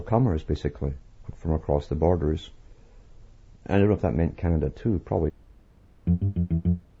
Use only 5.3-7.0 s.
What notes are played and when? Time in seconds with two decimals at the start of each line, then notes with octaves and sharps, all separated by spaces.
6.07 F2
6.21 G2
6.36 F2
6.50 E2
6.65 F2